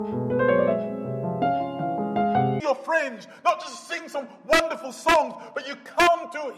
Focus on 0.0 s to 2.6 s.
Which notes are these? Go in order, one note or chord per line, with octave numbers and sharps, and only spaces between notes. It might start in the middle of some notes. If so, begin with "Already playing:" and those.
Already playing: G#3 A3
B2
B2 B4
C5
F#3 C#5
D5
G#3 E5
C4
C3
F3
C#4 F5
F4
E3 F5
G#3
G#3 F5
C3 F#5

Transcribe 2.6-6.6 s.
your friends, not just to sing some wonderful songs, but you come to